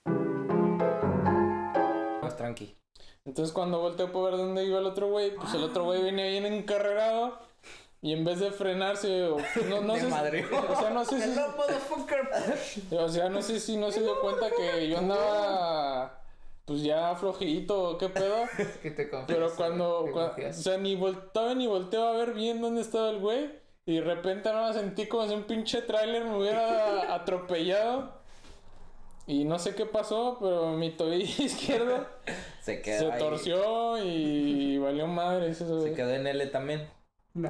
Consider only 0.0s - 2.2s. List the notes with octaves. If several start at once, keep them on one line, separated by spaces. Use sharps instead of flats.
C#3 E3 G3
F3 G#3
G#4 A4 B4 C5 E5
G1 F#2
G#3 F4 G#5 A5
E4 G#4 C#5 G5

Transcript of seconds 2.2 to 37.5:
más tranqui. Entonces cuando volteo para ver dónde iba el otro güey, pues el otro güey viene bien encarregado. Y en vez de frenarse, o- no, no De sé, si- madre. o sea, no sé si, o sea, no sé si no se dio cuenta que yo andaba, pues ya flojito, qué pedo. que te confías. Pero cuando, te cua- confías. o sea, ni voltaba ni volteaba a ver bien dónde estaba el güey. Y de repente nada más sentí como si un pinche tráiler me hubiera atropellado. Y no sé qué pasó, pero mi tobillo izquierdo Se quedó se torció y valió madre. Eso, Se quedó en L también. No.